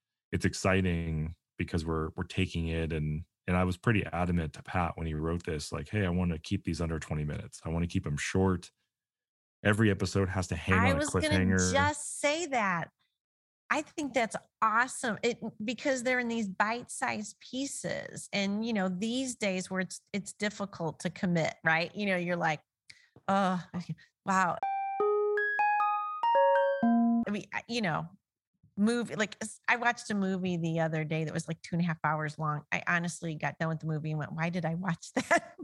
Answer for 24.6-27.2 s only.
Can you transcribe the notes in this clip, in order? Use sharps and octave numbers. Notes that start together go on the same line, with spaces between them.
G5
G#4
G#6
G#5
D#6
A#5
C#5
G6
A#3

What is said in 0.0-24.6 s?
it's exciting because we're we're taking it and and I was pretty adamant to Pat when he wrote this, like, hey, I want to keep these under 20 minutes. I want to keep them short. Every episode has to hang I on a was going to cliffhanger. just say that. I think that's awesome. It because they're in these bite-sized pieces, and you know these days where it's it's difficult to commit, right? You know, you're like, oh, wow.